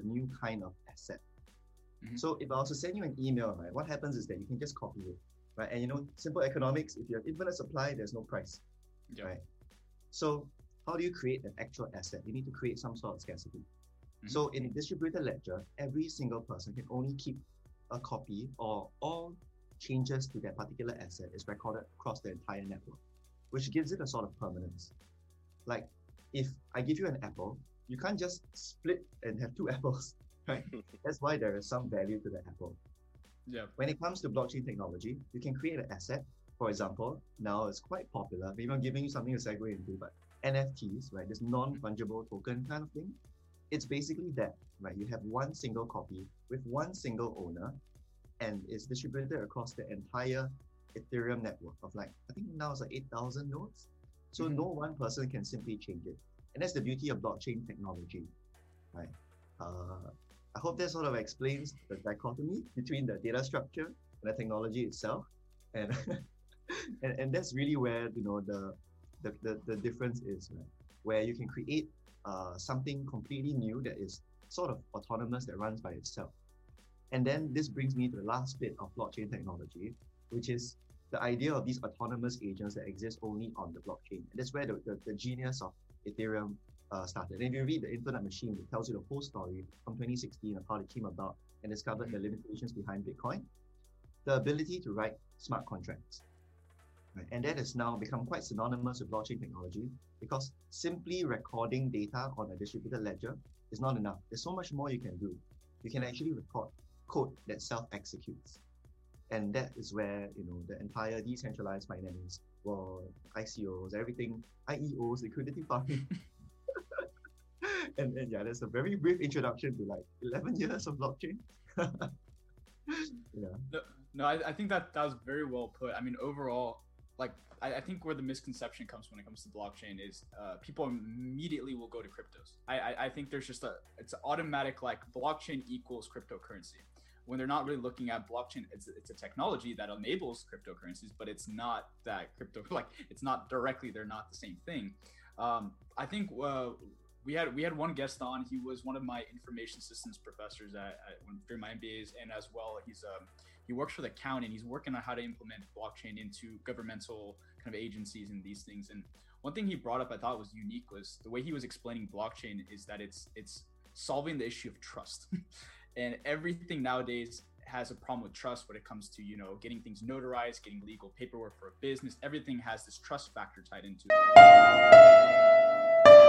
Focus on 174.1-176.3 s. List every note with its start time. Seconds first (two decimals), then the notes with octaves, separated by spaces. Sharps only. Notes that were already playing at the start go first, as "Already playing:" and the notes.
Already playing: D#5
174.36 F5
174.92 E5
176.05 D5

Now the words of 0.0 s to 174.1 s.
new kind of asset. Mm-hmm. So if I also send you an email, right, what happens is that you can just copy it, right? And you know, simple economics, if you have infinite supply, there's no price, right? So how do you create an actual asset? You need to create some sort of scarcity. Mm-hmm. So in a distributed ledger, every single person can only keep a copy or all changes to that particular asset is recorded across the entire network, which gives it a sort of permanence. Like if I give you an apple, you can't just split and have two apples, right? That's why there is some value to the apple. Yeah. When it comes to blockchain technology, you can create an asset for example, now it's quite popular. Maybe I'm giving you something to segue into, but NFTs, right? This non-fungible token kind of thing. It's basically that, right? You have one single copy with one single owner, and it's distributed across the entire Ethereum network of like I think now it's like eight thousand nodes. So mm-hmm. no one person can simply change it, and that's the beauty of blockchain technology, right? Uh, I hope that sort of explains the dichotomy between the data structure and the technology itself. And and, and that's really where you know the the, the, the difference is right, where you can create uh, something completely new that is sort of autonomous that runs by itself. And then this brings me to the last bit of blockchain technology, which is the idea of these autonomous agents that exist only on the blockchain. And that's where the, the, the genius of Ethereum uh, started. And if you read the Infinite Machine, it tells you the whole story from 2016 of how it came about and discovered the limitations behind Bitcoin. The ability to write smart contracts. Right? And that has now become quite synonymous with blockchain technology because simply recording data on a distributed ledger is not enough. There's so much more you can do. You can actually record code that self-executes. And that is where, you know, the entire decentralized finance, well, ICOs, everything, IEOs, liquidity farming. and, and yeah, that's a very brief introduction to like 11 years of blockchain. yeah. No, no I, I think that that was very well put. I mean, overall, like I, I, think where the misconception comes when it comes to blockchain is uh, people immediately will go to cryptos. I, I, I think there's just a it's automatic like blockchain equals cryptocurrency when they're not really looking at blockchain. It's it's a technology that enables cryptocurrencies, but it's not that crypto like it's not directly. They're not the same thing. Um, I think uh, we had we had one guest on. He was one of my information systems professors at, at during my MBAs, and as well, he's um, he works for the county and he's working on how to implement blockchain into governmental kind of agencies and these things. And one thing he brought up I thought was unique was the way he was explaining blockchain is that it's it's solving the issue of trust, and everything nowadays has a problem with trust when it comes to you know getting things notarized getting legal paperwork for a business everything has this trust factor tied into